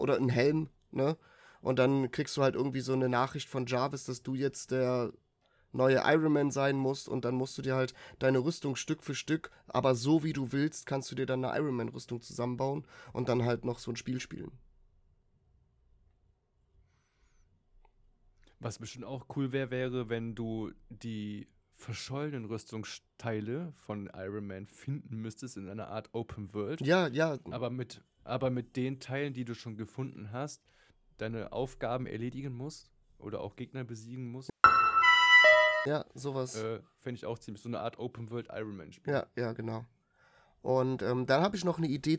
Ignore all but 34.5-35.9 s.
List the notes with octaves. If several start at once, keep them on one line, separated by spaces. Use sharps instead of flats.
E6
B5
D#5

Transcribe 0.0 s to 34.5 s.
oder ein Helm, ne? Und dann kriegst du halt irgendwie so eine Nachricht von Jarvis, dass du jetzt der neue Iron Man sein musst und dann musst du dir halt deine Rüstung Stück für Stück, aber so wie du willst, kannst du dir dann eine Iron Man Rüstung zusammenbauen und dann halt noch so ein Spiel spielen. Was bestimmt auch cool wäre, wäre, wenn du die verschollenen Rüstungsteile von Iron Man finden müsstest in einer Art Open World. Ja, ja, Aber mit, aber mit den Teilen, die du schon gefunden hast, deine Aufgaben erledigen musst oder auch Gegner besiegen musst,